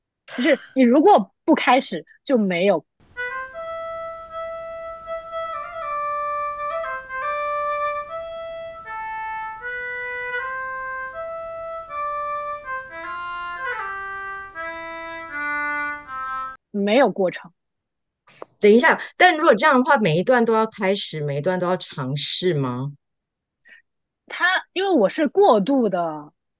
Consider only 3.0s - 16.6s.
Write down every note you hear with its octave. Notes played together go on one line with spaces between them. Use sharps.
B4
C5
E5
E5
E5
E5
E5
D5
F5
E5
D5
D5
E5
C5
C5
D5
E5
A4
B4
B4
C5
E5
D5
C5
E4
F4
C5
B4
A4
G4
E4
D4
C4
C4